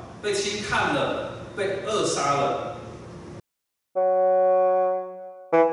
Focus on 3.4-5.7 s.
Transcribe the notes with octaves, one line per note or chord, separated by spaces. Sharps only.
F#3
E3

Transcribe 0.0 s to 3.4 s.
被轻看了，被扼杀了。